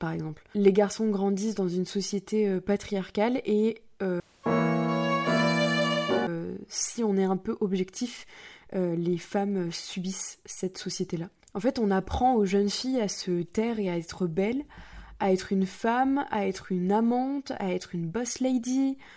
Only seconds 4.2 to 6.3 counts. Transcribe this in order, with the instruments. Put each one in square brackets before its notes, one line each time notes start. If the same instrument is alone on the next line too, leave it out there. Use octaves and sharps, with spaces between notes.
[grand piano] E3 A#3 E4 A#4 [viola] C#5
[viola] C#5
[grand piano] E3 A#3 E4 [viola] D5
[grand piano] A#2 F#3 C#4 F#4 A#4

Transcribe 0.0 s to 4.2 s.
par exemple. Les garçons grandissent dans une société euh, patriarcale et